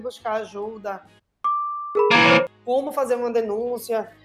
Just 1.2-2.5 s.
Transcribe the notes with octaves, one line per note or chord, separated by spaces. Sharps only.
D6
G#4 A#4 B5
E3 A#3 A#5 G#6 A6
C5 C#5